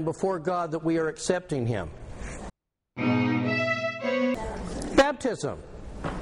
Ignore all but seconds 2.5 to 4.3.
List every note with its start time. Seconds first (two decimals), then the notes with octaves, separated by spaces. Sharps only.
2.97 G#2 B2 D#4
3.46 E5
4.02 B3 C5 C#5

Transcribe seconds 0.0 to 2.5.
before God that we are accepting Him?